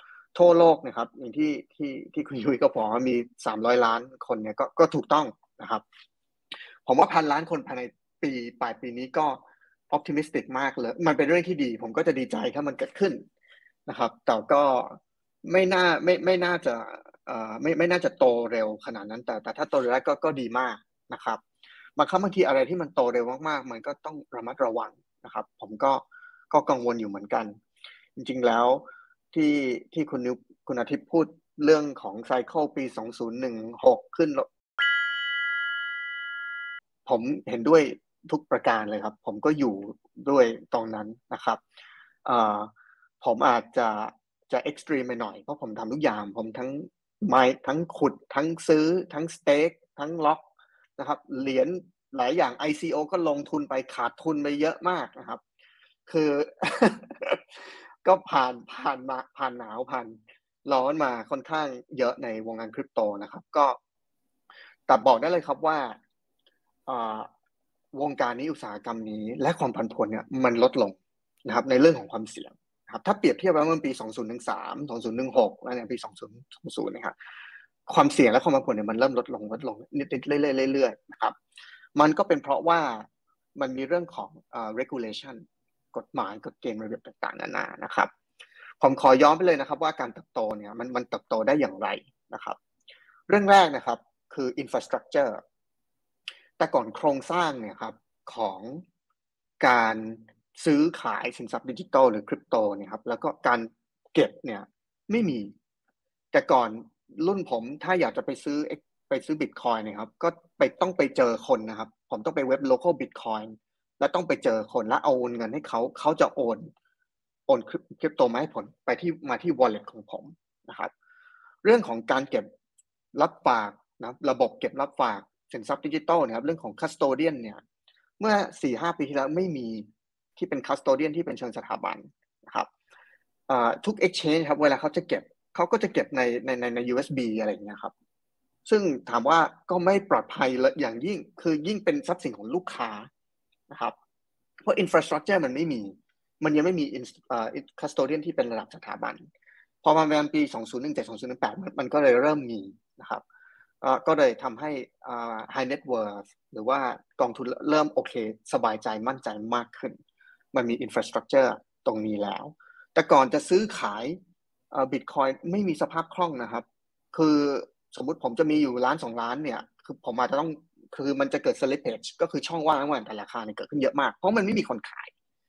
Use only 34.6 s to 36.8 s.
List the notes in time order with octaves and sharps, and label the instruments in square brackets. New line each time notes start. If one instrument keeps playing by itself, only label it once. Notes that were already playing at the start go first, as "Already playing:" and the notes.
[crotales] F6 G#6 B6 F#7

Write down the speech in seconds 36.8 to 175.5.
ผมเห็นด้วยทุกประการเลยครับ ผมก็อยู่ด้วยตรงนั้นนะครับผมอาจจะจะเอ็กซ์ตรีมไปหน่อย เพราะผมทำทุกอย่าง ผมทั้งไม้ทั้งขุด ทั้งซื้อ ทั้งสเต็กทั้งล็อกนะครับ เหรียญ หลายอย่าง ICO ก็ลงทุนไปขาดทุนไปเยอะมากนะครับ คือก็ผ่านผ่านมาผ่านหนาวผ่านร้อนมาค่อนข้างเยอะในวงการคริปโตนะครับ ก็แต่บอกได้เลยครับว่าวงการนี้อุตสาหกรรมนี้ และความผันผวนเนี่ยมันลดลงนะครับในเรื่องของความเสี่ยงครับถ้าเปรียบเทียบกับเมื่อปี 2013 2016 แล้วในปี 2020 นะครับ ความเสี่ยงและความผันผวนเนี่ยมันเริ่มลดลงลดลงนิดๆเรื่อยๆนะครับมันก็เป็นเพราะว่ามันมีเรื่องของ regulation กฎหมายกฎเกณฑ์ระเบียบต่างๆนานานะครับผมขอย้อนไปเลยนะครับ ว่าการเติบโตเนี่ยมันมันเติบโตได้อย่างไรนะครับเรื่องแรกนะครับ คือ infrastructure แต่ก่อนโครงสร้างเนี่ยครับของการซื้อขายสินทรัพย์ดิจิทัลหรือคริปโตเนี่ยครับแล้วก็การเก็บเนี่ยไม่มีแต่ก่อนรุ่นผมถ้าอยากจะไปซื้อไปซื้อบิตคอยเนี่ยครับ ก็ ไปต้องไปเจอคนนะครับ ผมต้องไปเว็บ local bitcoin แล้วต้องไปเจอคนแล้วเอาโอนเงินให้เขาเขาจะโอนโอน คริปโตมาให้ผลไปที่มาที่ wallet ของผม นะครับเรื่องของการเก็บรับฝากนะระบบเก็บรับฝาก สินทรัพย์ดิจิตอลนะครับ เรื่องของ custodian เนี่ย เมื่อสี่ห้าปีที่แล้วไม่มี ที่เป็น custodian ที่เป็นเชิงสถาบัน นะครับ ทุก exchange ครับเวลาเขาจะเก็บ เขาก็จะเก็บในในในใน USB อะไรอย่างเงี้ยครับ ซึ่งถามว่าก็ไม่ปลอดภัยเลยอย่างยิ่งคือยิ่งเป็นทรัพย์สินของลูกค้านะครับ เพราะ infrastructure มันไม่มี มันยังไม่มี custodian ที่เป็นระดับสถาบัน พอมาแมปี2017 2018 มันก็เลยเริ่มมี นะครับก็เลยทำให้ high net worth หรือว่า กองทุนเริ่มโอเคสบายใจมั่นใจมากขึ้น มันมี infrastructure ตรงนี้แล้วแต่ก่อนจะซื้อขายบิตคอยไม่มีสภาพคล่องนะครับคือสมมุติผมจะมีอยู่ล้านสองล้านเนี่ย คือผมอาจจะต้อง คือมันจะเกิด slippage ก็คือช่องว่างระหว่างแต่ราคาเนี่ยเกิดขึ้นเยอะมาก เพราะมันไม่มีคนขาย